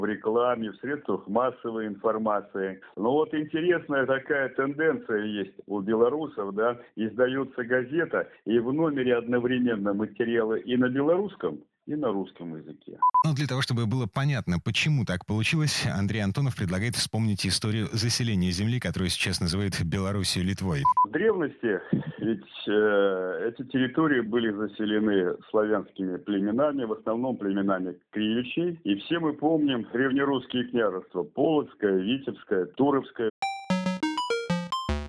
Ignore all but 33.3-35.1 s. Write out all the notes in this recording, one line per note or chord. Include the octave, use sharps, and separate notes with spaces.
G5
F#3
F#3
D#4
B5
A#4
F3
C6
D2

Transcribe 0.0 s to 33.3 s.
рекламе, в средствах массовой информации. Но вот интересная такая тенденция есть у белорусов, да, издается газета, и в номере одновременно материалы и на белорусском, и на русском языке. Но для того, чтобы было понятно, почему так получилось, Андрей Антонов предлагает вспомнить историю заселения земли, которую сейчас называют Белоруссией Литвой. В древности ведь э, эти территории были заселены славянскими племенами, в основном племенами кривичей. И все мы помним древнерусские княжества. Полоцкое, Витебское, Туровское